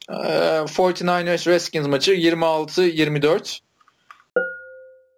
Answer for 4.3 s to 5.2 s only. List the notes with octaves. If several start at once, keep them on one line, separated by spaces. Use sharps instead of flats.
C5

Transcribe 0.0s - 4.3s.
Ee, 49ers Redskins maçı 26-24.